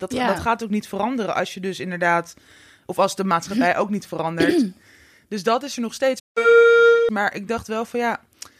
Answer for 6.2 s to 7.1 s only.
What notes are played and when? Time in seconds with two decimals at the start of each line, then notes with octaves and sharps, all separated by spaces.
6.37 A#4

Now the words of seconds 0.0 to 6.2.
Dat, Ja. dat gaat ook niet veranderen als je dus inderdaad... Of als de maatschappij ook niet verandert. Dus dat is er nog steeds.